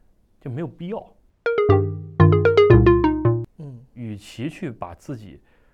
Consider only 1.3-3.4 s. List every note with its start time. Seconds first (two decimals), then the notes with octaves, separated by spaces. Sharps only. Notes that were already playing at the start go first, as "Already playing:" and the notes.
1.46 A#4
1.58 G#4
1.69 G2 D#3 G4
2.20 G2 D#3 F4
2.32 G#4
2.45 A#4
2.57 G#4
2.70 A#2 F4
2.73 C2
2.86 F4
3.04 D#4
3.25 A#2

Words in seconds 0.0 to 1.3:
就没有必要。